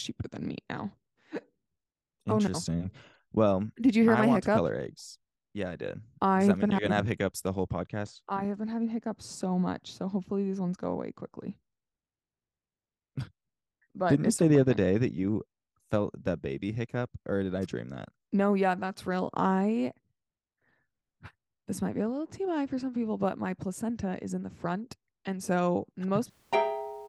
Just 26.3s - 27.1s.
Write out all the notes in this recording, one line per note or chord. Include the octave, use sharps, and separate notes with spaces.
G#4 E5 G5 A#5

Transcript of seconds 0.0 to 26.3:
cheaper than meat now. Oh no. Interesting. Well, Did you hear I my want hiccup? color eggs. Yeah, I did. I that have mean you're gonna have hiccups the whole podcast? I have been having hiccups so much, so hopefully these ones go away quickly. But Didn't you say the other day that you felt that baby hiccup, or did I dream that? No, yeah, that's real. I this might be a little TMI for some people, but my placenta is in the front. And so most